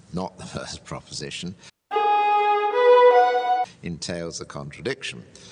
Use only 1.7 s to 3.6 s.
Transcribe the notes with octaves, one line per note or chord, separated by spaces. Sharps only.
G#4
B4
F#5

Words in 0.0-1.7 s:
not the first proposition,